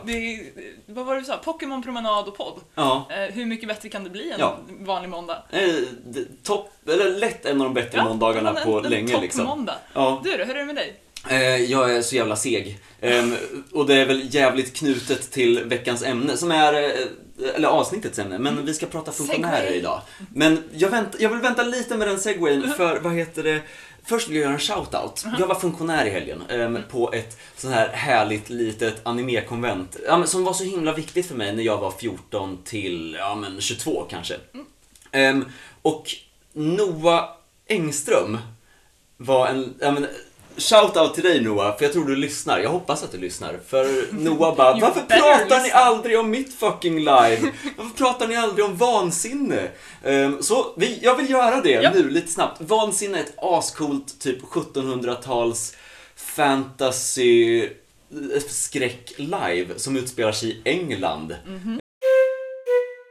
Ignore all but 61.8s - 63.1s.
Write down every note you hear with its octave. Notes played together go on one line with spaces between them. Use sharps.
C5
B4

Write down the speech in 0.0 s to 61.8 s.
Det, vad var det du sa? Pokémon promenad och podd. Ja. Eh, Hur mycket bättre kan det bli en Ja. vanlig måndag? Eh, topp, eller lätt en av de bättre måndagarna en- på en länge liksom. toppmåndag. Ja. Du då, hur är det med dig? Eh, jag är så jävla seg. Ehm, och det är väl jävligt knutet till veckans ämne, som är, eh, eller avsnittets ämne, men vi ska prata funktionärer Segway. idag. Men jag, vänt, jag vill vänta lite med den segwayen, för vad heter det? Först vill jag göra en shoutout. Jag var funktionär i helgen ehm, på ett sånt här härligt litet animekonvent ja, som var så himla viktigt för mig när jag var 14 till ja, men 22 kanske. Ehm, och Noah Engström var en, ja men, Shoutout till dig Noah, för jag tror du lyssnar. Jag hoppas att du lyssnar. För Noah bara, varför pratar ni listen." aldrig om mitt fucking live? Varför pratar ni aldrig om vansinne? Ehm, så vi, jag vill göra det Ja. nu, lite snabbt. Vansinne är ett ascoolt, typ 1700-tals fantasy eh, skräck live som utspelar sig i England Mhm.